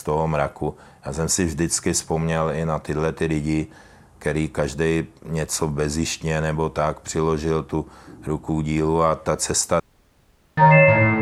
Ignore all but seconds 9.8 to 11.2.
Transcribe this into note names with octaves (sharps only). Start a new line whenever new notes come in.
D#3 C#5 A#5 A6
C7 E7
A2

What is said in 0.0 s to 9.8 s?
toho mraku. Já jsem si vždycky vzpomněl i na tyhle ty lidi, který každý něco bezištně nebo tak přiložil tu ruku dílu a ta cesta